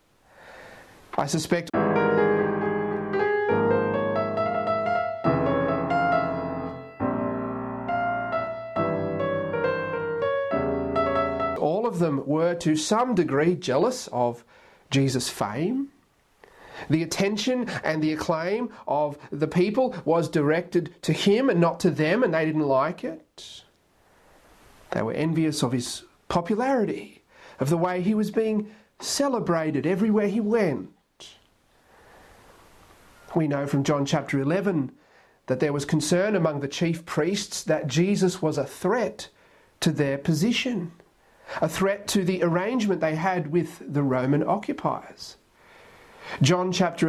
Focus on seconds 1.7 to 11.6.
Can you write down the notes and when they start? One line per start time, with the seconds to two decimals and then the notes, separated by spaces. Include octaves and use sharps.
1.73 G#1 G#2 E3 G3 E5
1.96 A#4
2.18 G#4
2.35 G#4
2.39 G4
2.61 G#4
2.91 G4
3.13 G4
3.19 G#4
3.49 G#1 G#2 F3 A#3 A#4
3.71 C5
3.94 C#5
4.16 E5
4.37 E5
4.46 F5
4.54 E5
4.67 E5
4.86 F5
4.95 E5
5.24 F1 F2 C#3 E3 E5
5.46 C#5
5.68 E5
5.90 F5
6.12 E5
7.00 A#1 A#2 G3 C4
7.88 F5
8.32 E5
8.76 G#1 G2 E3 G3 E5
9.20 C#5
9.53 A#4
9.64 C5
9.93 A#4
10.22 C#5
10.51 E2 C#3 G3 E5
10.96 E5
11.06 C#5
11.15 E5
11.40 E5